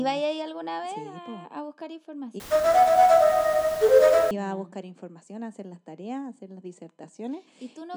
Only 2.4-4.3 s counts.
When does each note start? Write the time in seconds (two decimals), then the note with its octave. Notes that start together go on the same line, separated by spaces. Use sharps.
2.51 D#5
2.64 E5
2.74 F#5
2.87 E5
2.97 F#5
3.09 E5
3.20 D#5
3.81 A4
3.90 C5
4.01 D#5
4.12 E5